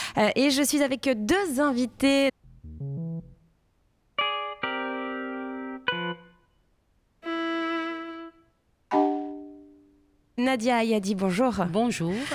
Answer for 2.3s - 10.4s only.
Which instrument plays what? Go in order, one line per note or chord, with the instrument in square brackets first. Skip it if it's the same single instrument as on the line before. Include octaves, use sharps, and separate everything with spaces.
[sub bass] E1
D#2
C#3
E3
F1
[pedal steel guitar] G#4 D5
C4 G4 A#4 D5
F3 B4
[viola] E4
[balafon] D4 G4 D#5 F#5 G#5 B5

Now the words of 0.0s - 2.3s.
Euh, et je suis avec deux invités.